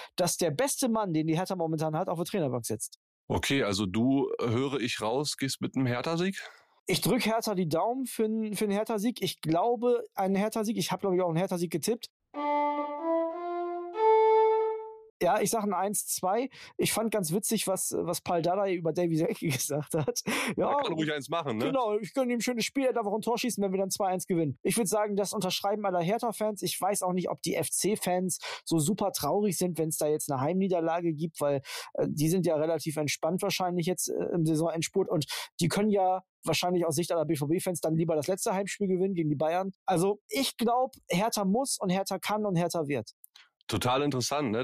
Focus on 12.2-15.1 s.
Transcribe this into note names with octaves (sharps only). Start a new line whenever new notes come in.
D4
E4
F4
A4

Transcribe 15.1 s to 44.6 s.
Ja, ich sage ein 1-2. Ich fand ganz witzig, was, was Paul Dardai über Davy Selke gesagt hat. Ja, er kann ruhig eins machen, ne? Genau, ich gönne ihm ein schönes Spiel, er darf auch ein Tor schießen, wenn wir dann 2-1 gewinnen. Ich würde sagen, das unterschreiben aller Hertha-Fans. Ich weiß auch nicht, ob die FC-Fans so super traurig sind, wenn es da jetzt eine Heimniederlage gibt, weil äh, die sind ja relativ entspannt wahrscheinlich jetzt äh, im Saisonendspurt und die können ja wahrscheinlich aus Sicht aller BVB-Fans dann lieber das letzte Heimspiel gewinnen gegen die Bayern. Also ich glaube, Hertha muss und Hertha kann und Hertha wird. Total interessant, ne?